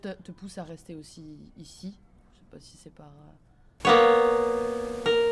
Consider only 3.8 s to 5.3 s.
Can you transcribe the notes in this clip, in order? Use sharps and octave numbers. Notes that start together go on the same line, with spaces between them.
A#3 B3 C#5
A#4